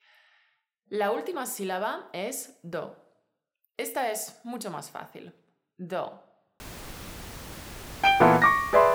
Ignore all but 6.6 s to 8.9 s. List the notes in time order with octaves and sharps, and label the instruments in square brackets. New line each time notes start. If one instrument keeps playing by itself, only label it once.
[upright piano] G5 D7 G7
A#2 E3 B3 E4 F4 A4
C#6 D6 A#6
G#4 B4 D5 E5 B5 C6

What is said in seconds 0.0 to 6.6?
La última sílaba es do. Esta es mucho más fácil. Do.